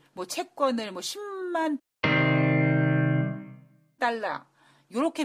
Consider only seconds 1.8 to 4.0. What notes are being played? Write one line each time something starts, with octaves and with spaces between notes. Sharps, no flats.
C3 D#3 G3 C4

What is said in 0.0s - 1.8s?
뭐 채권을 뭐 10만